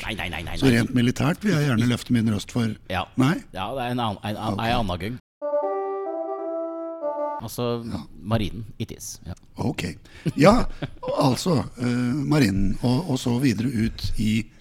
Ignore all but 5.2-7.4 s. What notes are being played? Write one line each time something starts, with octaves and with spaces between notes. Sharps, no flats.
D4
D4
G4
E4
E4
G4
E4
D4
D4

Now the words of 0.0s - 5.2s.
Nei, nei, nei. nei, Så rent militært vil jeg gjerne løfte min røst for Ja. Nei? ja, det er en, annen- en, en, en annen gang.